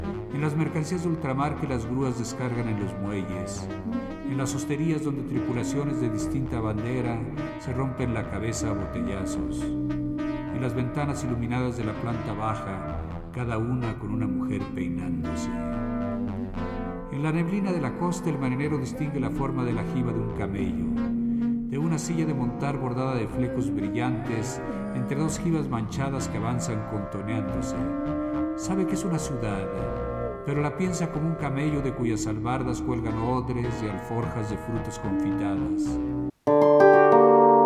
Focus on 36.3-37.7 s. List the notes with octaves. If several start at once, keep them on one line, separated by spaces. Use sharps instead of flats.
D3
C6
G4
F#4
A#3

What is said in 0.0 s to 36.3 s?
en las mercancías de ultramar que las grúas descargan en los muelles, en las hosterías donde tripulaciones de distinta bandera se rompen la cabeza a botellazos, en las ventanas iluminadas de la planta baja, cada una con una mujer peinándose. En la neblina de la costa el marinero distingue la forma de la jiba de un camello, de una silla de montar bordada de flecos brillantes entre dos jibas manchadas que avanzan contoneándose. Sabe que es una ciudad, pero la piensa como un camello de cuyas albardas cuelgan odres y alforjas de frutas confitadas,